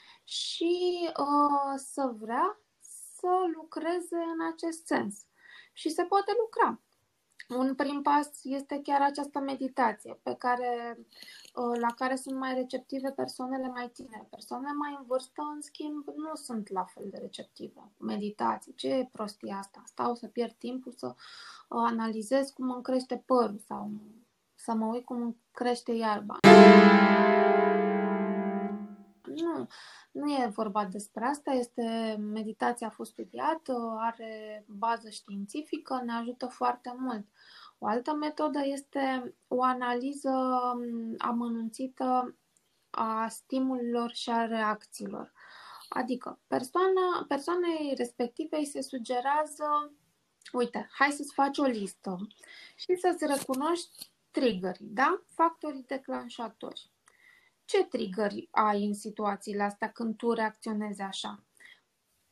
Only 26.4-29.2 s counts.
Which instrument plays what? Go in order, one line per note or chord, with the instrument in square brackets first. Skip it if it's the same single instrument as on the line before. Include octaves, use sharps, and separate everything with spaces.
[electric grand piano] G3 G#3 E4 F4 A4